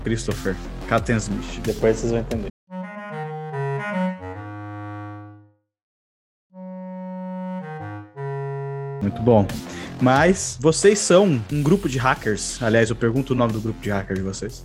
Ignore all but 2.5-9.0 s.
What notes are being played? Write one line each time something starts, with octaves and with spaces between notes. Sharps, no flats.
F#3
G#3
G#3
D#3
D#3
C#3
G#3
F#3
F#2
G#2
F#3
D#3
G#2
C#3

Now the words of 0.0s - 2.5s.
Christopher Kattensmith. Depois vocês vão entender.